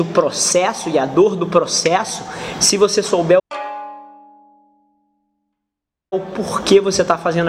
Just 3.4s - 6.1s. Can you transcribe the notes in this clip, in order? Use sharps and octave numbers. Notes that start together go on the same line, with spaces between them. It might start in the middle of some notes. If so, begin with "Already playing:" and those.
G#3 C#4 D4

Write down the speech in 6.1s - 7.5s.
o porquê você está fazendo